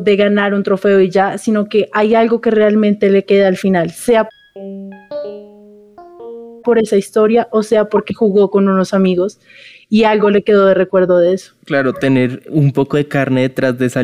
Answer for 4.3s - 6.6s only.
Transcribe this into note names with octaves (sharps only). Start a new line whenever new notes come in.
G#6
G3
G#5
D4
G#3
F4
A#3